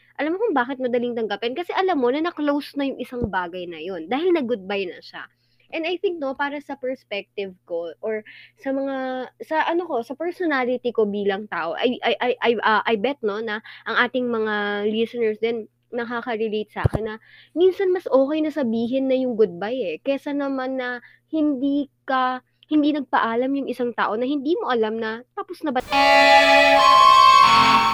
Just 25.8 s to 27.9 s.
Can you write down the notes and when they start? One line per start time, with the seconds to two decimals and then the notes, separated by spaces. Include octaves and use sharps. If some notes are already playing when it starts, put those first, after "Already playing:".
25.92 C#4 D5 E5
26.79 C5 C#6
27.43 C3 A3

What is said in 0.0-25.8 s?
Alam mo kung bakit madaling tanggapin? Kasi alam mo na na-close na yung isang bagay na yun dahil nag-goodbye na siya. And I think 'no, para sa perspective ko or sa mga sa ano ko, sa personality ko bilang tao, I I I I, uh, I bet 'no na ang ating mga listeners din nakaka-relate sa akin na minsan mas okay na sabihin na yung goodbye eh, kaysa naman na hindi ka hindi nagpaalam yung isang tao na hindi mo alam na tapos na ba